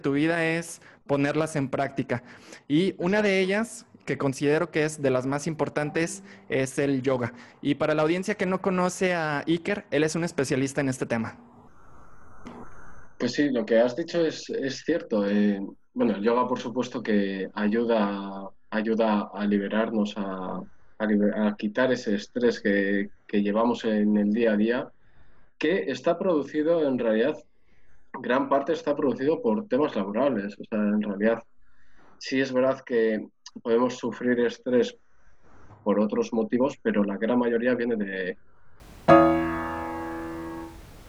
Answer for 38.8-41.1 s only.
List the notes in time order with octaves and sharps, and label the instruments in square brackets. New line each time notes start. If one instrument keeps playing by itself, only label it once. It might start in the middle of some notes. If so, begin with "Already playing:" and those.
[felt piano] E2 C#5 E5 F5 D#6